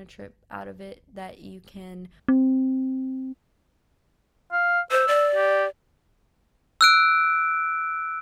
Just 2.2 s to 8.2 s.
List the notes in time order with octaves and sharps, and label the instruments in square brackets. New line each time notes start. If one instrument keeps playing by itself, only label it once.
[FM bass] C4
[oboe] F5
[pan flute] C5 [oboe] E6
[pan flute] D5
[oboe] G4
[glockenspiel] E6 F#6 D7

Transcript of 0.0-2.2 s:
a trip out of it that you can